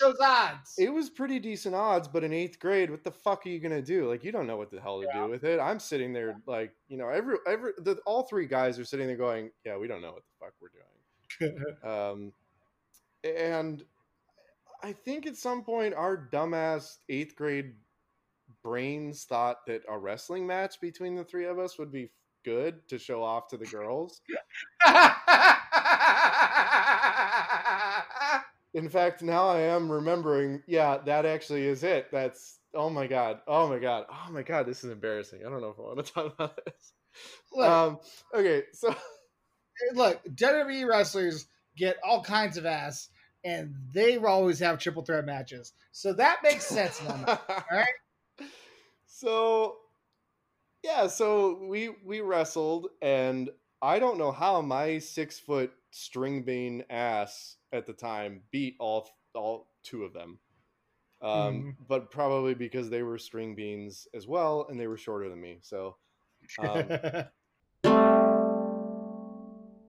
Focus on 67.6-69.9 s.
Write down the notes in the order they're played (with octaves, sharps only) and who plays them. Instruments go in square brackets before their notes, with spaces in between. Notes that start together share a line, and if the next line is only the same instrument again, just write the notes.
[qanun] G3 A3 C4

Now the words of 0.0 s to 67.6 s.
those odds. It was pretty decent odds, but in eighth grade, what the fuck are you gonna do? Like, you don't know what the hell to Yeah. do with it. I'm sitting there, like, you know, every every the, all three guys are sitting there going, "Yeah, we don't know what the fuck we're doing." Um, and I think at some point our dumbass eighth grade brains thought that a wrestling match between the three of us would be good to show off to the girls. In fact, now I am remembering. Yeah, that actually is it. That's oh my god, oh my god, oh my god. This is embarrassing. I don't know if I want to talk about this. look, Um, okay, so look, WWE wrestlers get all kinds of ass, and they always have triple threat matches. So that makes sense. my mind. right. So yeah, so we we wrestled and I don't know how my six foot string bean ass at the time beat all all two of them. Um, but probably because they were string beans as well and they were shorter than me. So um,